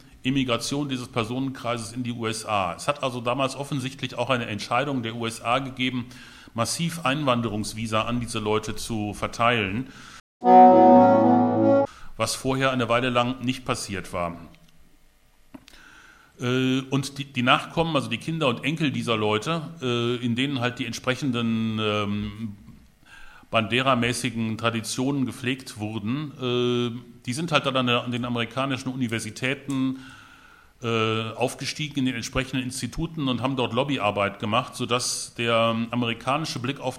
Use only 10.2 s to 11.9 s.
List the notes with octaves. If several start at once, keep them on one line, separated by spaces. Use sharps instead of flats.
F#3 B3
A2 B3
A2 C#4
E3 B3
A2
C#4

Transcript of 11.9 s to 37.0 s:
was vorher eine Weile lang nicht passiert war. Äh, und die, die, Nachkommen, also die Kinder und Enkel dieser Leute, äh, in denen halt die entsprechenden ähm, Bandera-mäßigen Traditionen gepflegt wurden, äh, die sind halt dann an den amerikanischen Universitäten aufgestiegen in den entsprechenden Instituten und haben dort Lobbyarbeit gemacht, sodass der amerikanische Blick auf